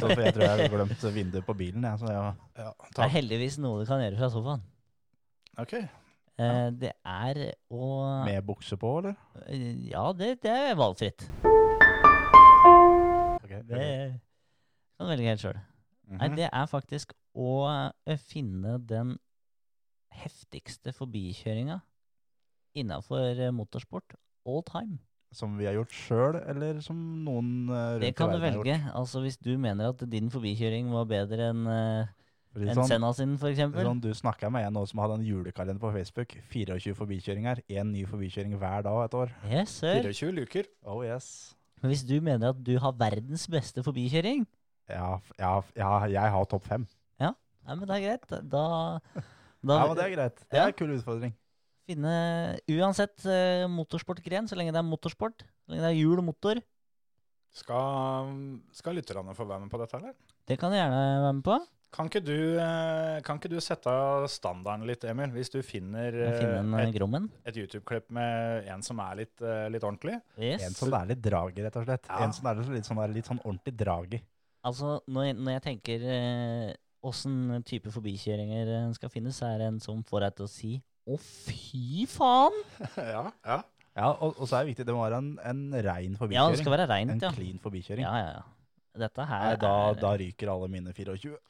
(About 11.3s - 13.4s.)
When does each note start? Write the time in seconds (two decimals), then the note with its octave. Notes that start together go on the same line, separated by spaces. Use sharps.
11.44 A4
11.81 A6
12.04 D6
12.34 C6
12.64 F4